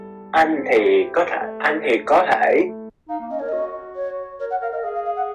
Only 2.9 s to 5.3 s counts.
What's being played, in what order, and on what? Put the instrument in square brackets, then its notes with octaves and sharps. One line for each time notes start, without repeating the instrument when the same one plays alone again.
[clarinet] D#4 [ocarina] F5
[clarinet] A#3
[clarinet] C#4 [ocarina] D#5
[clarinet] A#4 [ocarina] C#5
[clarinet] F#4 [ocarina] D#5
[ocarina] C#5
[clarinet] A#4 [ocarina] C#5
[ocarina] F#5
[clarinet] A#4 [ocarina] F5
[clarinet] A#4 [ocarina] D#5
[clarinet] G#4 [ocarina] F5
[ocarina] F5
F5
F#5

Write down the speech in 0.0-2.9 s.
anh thì có thể anh thì có thể